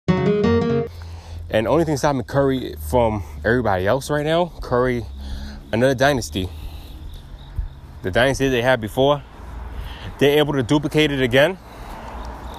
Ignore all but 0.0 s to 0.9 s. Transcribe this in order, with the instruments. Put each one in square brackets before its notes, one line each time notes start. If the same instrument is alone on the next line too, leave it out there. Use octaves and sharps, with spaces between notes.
[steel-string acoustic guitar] F#3
C#3
G#3
F#2 A#3
A#3
C#3